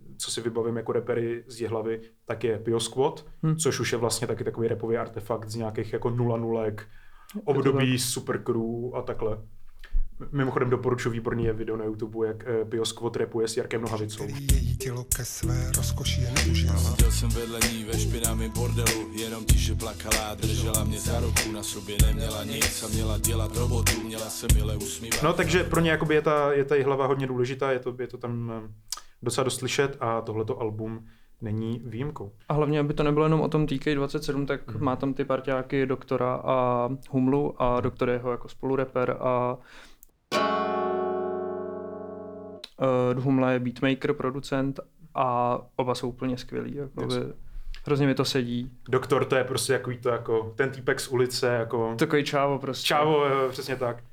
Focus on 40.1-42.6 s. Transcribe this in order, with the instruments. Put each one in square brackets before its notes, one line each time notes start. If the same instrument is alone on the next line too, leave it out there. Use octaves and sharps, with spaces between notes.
[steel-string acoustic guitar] F#2 G#3 A3 F#4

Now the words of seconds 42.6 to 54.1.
uh, Humla je beatmaker, producent a oba jsou úplně skvělí. Jakoby, Yes. hrozně mi to sedí. Doktor to je prostě takový to jako ten týpek z ulice, jako Takový čávo prostě. čávo, eh, přesně tak.